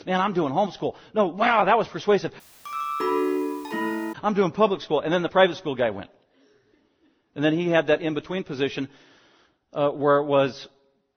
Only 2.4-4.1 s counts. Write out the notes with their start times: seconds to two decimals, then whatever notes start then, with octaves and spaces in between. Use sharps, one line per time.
2.65 D6
2.73 E6
2.80 D6
3.00 D4 F#4 A4 B5
3.65 A5
3.71 A3 E4 A4 B5